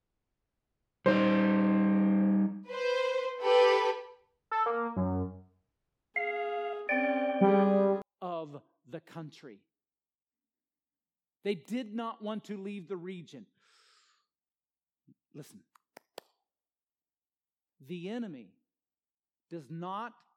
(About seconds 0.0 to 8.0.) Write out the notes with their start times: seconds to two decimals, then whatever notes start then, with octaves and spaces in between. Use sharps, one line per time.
1.06 G3 D#4 C5
2.67 B4 C5
3.42 G4 A4 B4 B5
4.51 A4
4.66 A#3
4.97 F#2
6.16 G#4 F5
6.89 C4 C#4 D5 G5
7.41 G3 G#3 G#4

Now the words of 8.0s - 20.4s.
of the country. They did not want to leave the region. Listen, the enemy does not